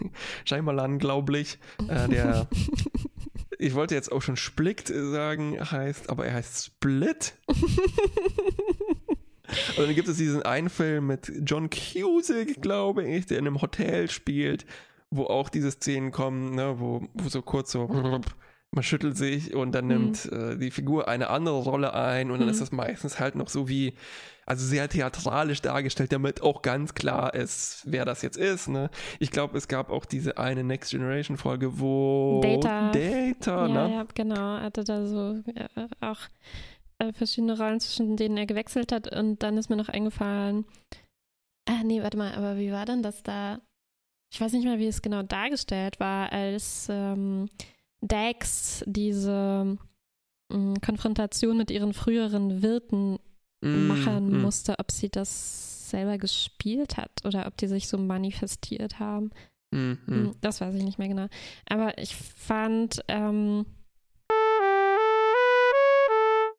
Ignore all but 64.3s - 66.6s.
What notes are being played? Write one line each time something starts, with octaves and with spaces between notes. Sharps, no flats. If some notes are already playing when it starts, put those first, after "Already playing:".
Already playing: A4
G4
A4
B4
C#5
A4